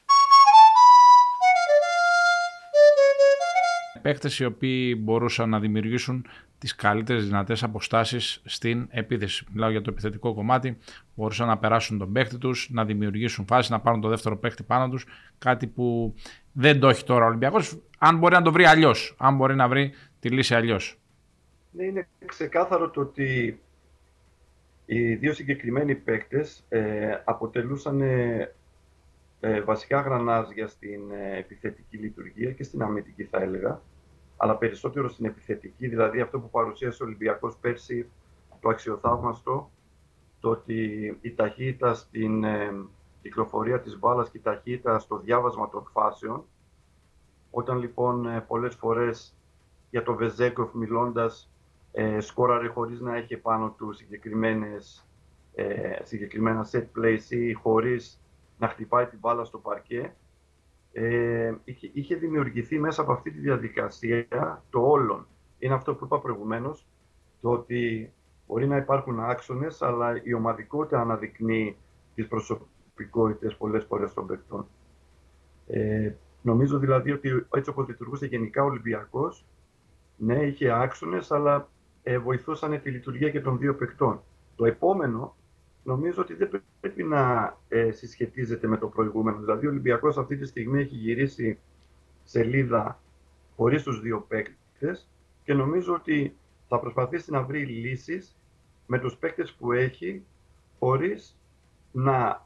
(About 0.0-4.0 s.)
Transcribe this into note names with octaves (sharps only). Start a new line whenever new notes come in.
C#6
C#6
G#5
A5
B5
F#5
F5
D5
F5
D5
C#5
C#5
F5
F#5
F5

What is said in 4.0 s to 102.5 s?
παίκτες οι οποίοι μπορούσαν να δημιουργήσουν τις καλύτερες δυνατές αποστάσεις στην επίθεση. Μιλάω για το επιθετικό κομμάτι, μπορούσαν να περάσουν τον παίκτη τους, να δημιουργήσουν φάση, να πάρουν το δεύτερο παίκτη πάνω τους, κάτι που δεν το έχει τώρα ο Ολυμπιακός, αν μπορεί να το βρει αλλιώς, αν μπορεί να βρει τη λύση αλλιώς. Ναι, είναι ξεκάθαρο το ότι οι δύο συγκεκριμένοι παίκτες ε, αποτελούσαν ε, ε, βασικά γρανάζια στην ε, επιθετική λειτουργία και στην αμυντική θα έλεγα, αλλά περισσότερο στην επιθετική, δηλαδή αυτό που παρουσίασε ο Ολυμπιακός πέρσι, το αξιοθαύμαστο, το ότι η ταχύτητα στην κυκλοφορία της μπάλας και η ταχύτητα στο διάβασμα των φάσεων, όταν λοιπόν πολλές φορές για το Βεζέκοφ μιλώντας ε, σκόραρε χωρίς να έχει πάνω του συγκεκριμένες, ε, συγκεκριμένα set plays ή χωρίς να χτυπάει την μπάλα στο παρκέ. Ε, είχε, είχε δημιουργηθεί μέσα από αυτή τη διαδικασία το όλον. Είναι αυτό που είπα προηγουμένως, το ότι μπορεί να υπάρχουν άξονες, αλλά η ομαδικότητα αναδεικνύει τις προσωπικότητες πολλές φορές των παιχτών. Ε, νομίζω δηλαδή ότι έτσι όπως λειτουργούσε γενικά ο Ολυμπιακός, ναι, είχε άξονες, αλλά ε, βοηθούσαν τη λειτουργία και των δύο παικτών. Το επόμενο νομίζω ότι δεν πρέπει να ε, συσχετίζεται με το προηγούμενο. Δηλαδή ο Ολυμπιακός αυτή τη στιγμή έχει γυρίσει σελίδα χωρίς τους δύο παίκτες και νομίζω ότι θα προσπαθήσει να βρει λύσεις με τους παίκτες που έχει χωρίς να